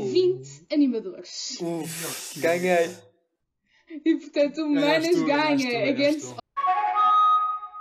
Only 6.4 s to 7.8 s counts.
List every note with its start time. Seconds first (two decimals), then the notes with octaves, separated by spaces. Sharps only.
6.57 C#6
6.66 F#5
6.76 G#5
6.85 F#5
6.94 D#6